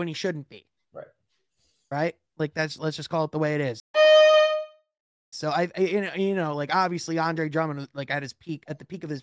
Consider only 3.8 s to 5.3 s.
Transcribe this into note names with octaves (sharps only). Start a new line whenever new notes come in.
D#5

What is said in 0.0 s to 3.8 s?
when he shouldn't be. Right. Right. Like that's let's just call it the way it is.